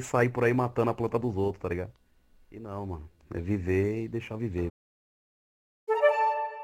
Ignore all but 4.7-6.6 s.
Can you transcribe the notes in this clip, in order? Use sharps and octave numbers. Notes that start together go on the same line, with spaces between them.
A4
A#5
D5
A5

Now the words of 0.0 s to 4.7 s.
sair por aí matando a planta dos outros, tá ligado? E não, mano. É viver e deixar viver.